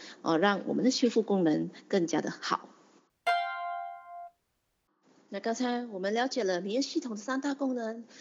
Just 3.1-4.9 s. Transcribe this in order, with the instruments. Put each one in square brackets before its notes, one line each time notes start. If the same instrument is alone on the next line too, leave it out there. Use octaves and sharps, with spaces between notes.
[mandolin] F5 G5 C6